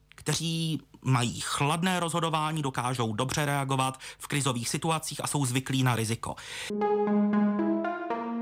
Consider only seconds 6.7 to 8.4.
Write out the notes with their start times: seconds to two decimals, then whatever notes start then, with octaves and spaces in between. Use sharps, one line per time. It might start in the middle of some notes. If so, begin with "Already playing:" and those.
Already playing: G#3
6.81 G#4
7.07 G#3
7.33 G#3
7.59 E4
7.84 F4
8.10 A#3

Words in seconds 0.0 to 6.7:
kteří mají chladné rozhodování, dokážou dobře reagovat v krizových situacích a jsou zvyklí na riziko.